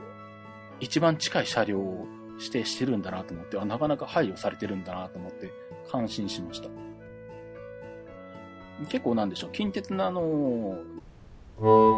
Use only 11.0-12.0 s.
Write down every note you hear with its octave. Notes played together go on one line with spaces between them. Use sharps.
A2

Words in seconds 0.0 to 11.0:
一番近い車両を指定してるんだなと思って、あ、なかなか配慮されてるんだなと思って、感心しました。結構なんでしょう、近鉄のあの、